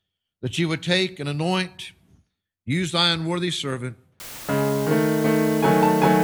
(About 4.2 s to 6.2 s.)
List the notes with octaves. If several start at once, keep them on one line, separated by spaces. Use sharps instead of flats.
C#3 G#3
D#3 A3
D#3 A3
D#3 F#3 A3 G#5
A5
D#3 F#3 A3 G#5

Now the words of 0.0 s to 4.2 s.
that you would take and anoint, use thy unworthy servant,